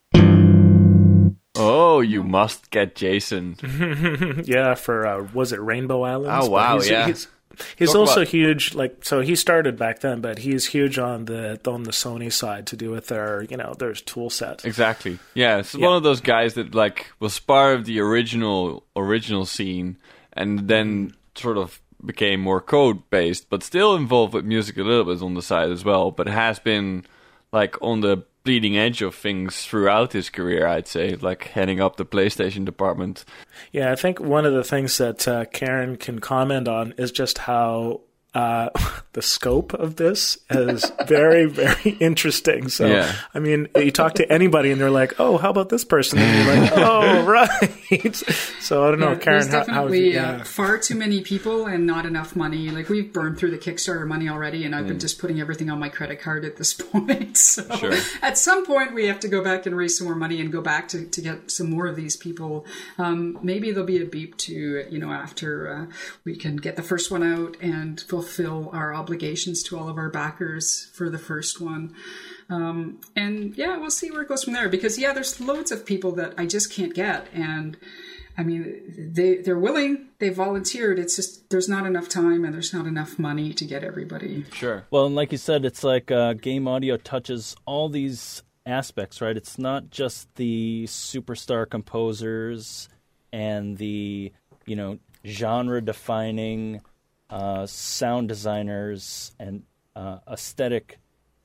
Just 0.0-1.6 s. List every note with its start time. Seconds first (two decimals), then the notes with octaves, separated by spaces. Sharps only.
0.14 G2 E3 F3